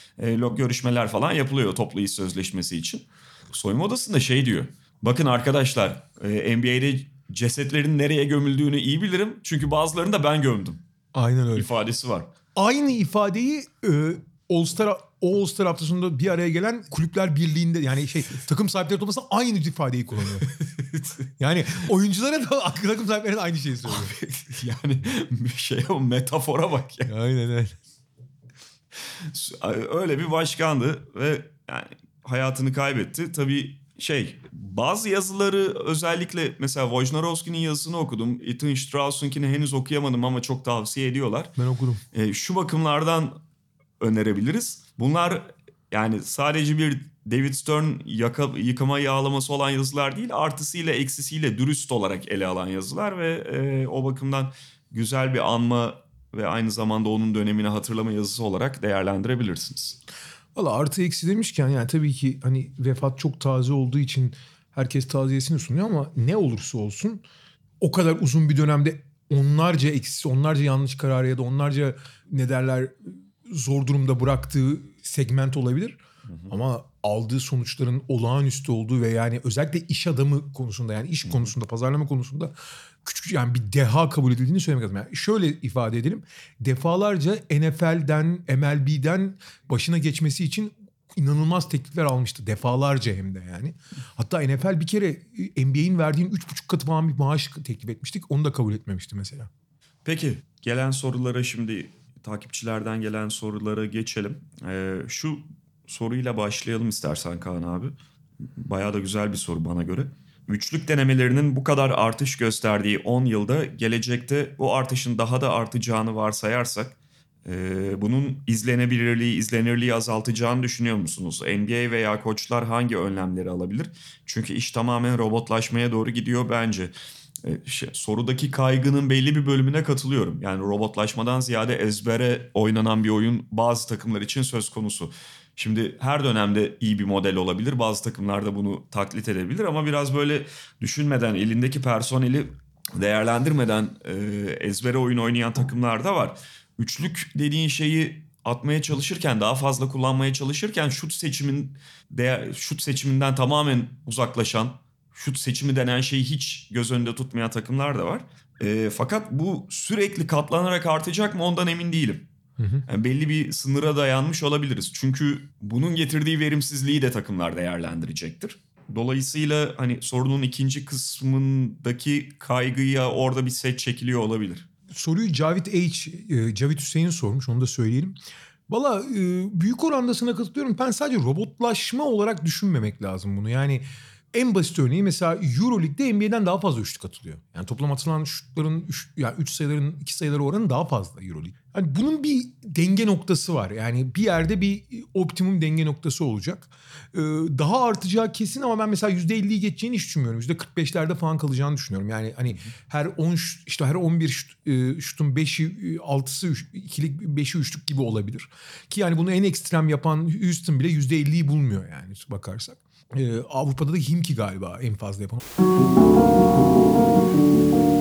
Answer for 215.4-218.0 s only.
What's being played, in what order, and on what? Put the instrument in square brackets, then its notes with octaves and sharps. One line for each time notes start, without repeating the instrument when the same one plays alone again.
[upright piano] F#3
C3
D2
A#3
F#3
C3
D2
A#3
F#3
D3
D2
A#3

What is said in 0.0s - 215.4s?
e, görüşmeler falan yapılıyor toplu iş sözleşmesi için. Soyunma odasında şey diyor. Bakın arkadaşlar e, NBA'de cesetlerin nereye gömüldüğünü iyi bilirim. Çünkü bazılarını da ben gömdüm. Aynen öyle. ifadesi var. Aynı ifadeyi e, All Star All Star haftasında bir araya gelen kulüpler birliğinde yani şey takım sahipleri toplasa aynı ifadeyi kullanıyor. yani oyunculara da takım sahiplerine aynı şeyi söylüyor. yani şey o metafora bak ya. Aynen öyle. Öyle bir başkandı ve yani hayatını kaybetti. Tabii şey bazı yazıları özellikle mesela Wojnarowski'nin yazısını okudum. Ethan Strauss'unkini henüz okuyamadım ama çok tavsiye ediyorlar. Ben okudum. E, şu bakımlardan önerebiliriz. Bunlar yani sadece bir David Stern yaka, yıkama yağlaması olan yazılar değil artısıyla eksisiyle dürüst olarak ele alan yazılar ve e, o bakımdan güzel bir anma ve aynı zamanda onun dönemini hatırlama yazısı olarak değerlendirebilirsiniz. Valla artı eksi demişken yani tabii ki hani vefat çok taze olduğu için herkes taziyesini sunuyor ama ne olursa olsun o kadar uzun bir dönemde onlarca eksisi, onlarca yanlış kararı ya da onlarca ne derler zor durumda bıraktığı segment olabilir. Hı hı. Ama aldığı sonuçların olağanüstü olduğu ve yani özellikle iş adamı konusunda yani iş konusunda, pazarlama konusunda küçük yani bir deha kabul edildiğini söylemek lazım. Yani şöyle ifade edelim. Defalarca NFL'den, MLB'den başına geçmesi için inanılmaz teklifler almıştı. Defalarca hem de yani. Hatta NFL bir kere NBA'in verdiğin 3,5 katı falan bir maaş teklif etmiştik. Onu da kabul etmemişti mesela. Peki gelen sorulara şimdi takipçilerden gelen sorulara geçelim. Ee, şu soruyla başlayalım istersen Kaan abi. Bayağı da güzel bir soru bana göre. Üçlük denemelerinin bu kadar artış gösterdiği 10 yılda gelecekte bu artışın daha da artacağını varsayarsak e, bunun izlenebilirliği, izlenirliği azaltacağını düşünüyor musunuz? NBA veya koçlar hangi önlemleri alabilir? Çünkü iş tamamen robotlaşmaya doğru gidiyor bence. E, şey, sorudaki kaygının belli bir bölümüne katılıyorum. Yani robotlaşmadan ziyade ezbere oynanan bir oyun bazı takımlar için söz konusu. Şimdi her dönemde iyi bir model olabilir. Bazı takımlar da bunu taklit edebilir ama biraz böyle düşünmeden elindeki personeli değerlendirmeden e, ezbere oyun oynayan takımlar da var. Üçlük dediğin şeyi atmaya çalışırken daha fazla kullanmaya çalışırken şut seçimin değer, şut seçiminden tamamen uzaklaşan şut seçimi denen şeyi hiç göz önünde tutmayan takımlar da var. E, fakat bu sürekli katlanarak artacak mı ondan emin değilim. Yani belli bir sınıra dayanmış olabiliriz. Çünkü bunun getirdiği verimsizliği de takımlar değerlendirecektir. Dolayısıyla hani sorunun ikinci kısmındaki kaygıya orada bir set çekiliyor olabilir. Soruyu Cavit H, e, Cavit Hüseyin sormuş onu da söyleyelim. Valla e, büyük oranda sana katılıyorum. Ben sadece robotlaşma olarak düşünmemek lazım bunu. Yani en basit örneği mesela Euroleague'de NBA'den daha fazla üçlük atılıyor. Yani toplam atılan şutların üç, yani üç sayıların iki sayıları oranı daha fazla Euroleague. Yani bunun bir denge noktası var. Yani bir yerde bir optimum denge noktası olacak. Ee, daha artacağı kesin ama ben mesela %50'yi geçeceğini hiç düşünmüyorum. %45'lerde falan kalacağını düşünüyorum. Yani hani her 10 işte her 11 şut, e, şutun 5'i 6'sı ikilik 5'i üçlük gibi olabilir. Ki yani bunu en ekstrem yapan Houston bile %50'yi bulmuyor yani bakarsak. Ee, Avrupa'da da Himki galiba en fazla yapan.